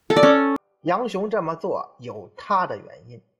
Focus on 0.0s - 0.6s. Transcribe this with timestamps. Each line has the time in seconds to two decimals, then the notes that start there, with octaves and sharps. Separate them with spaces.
0.10 A4
0.16 D5
0.23 C#4